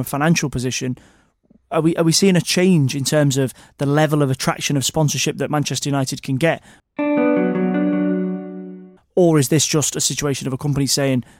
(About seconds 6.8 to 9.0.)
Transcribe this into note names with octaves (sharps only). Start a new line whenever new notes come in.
D4
B3
F#3
F#3
D4
F#3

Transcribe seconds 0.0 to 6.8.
a financial position, are we are we seeing a change in terms of the level of attraction of sponsorship that Manchester United can get,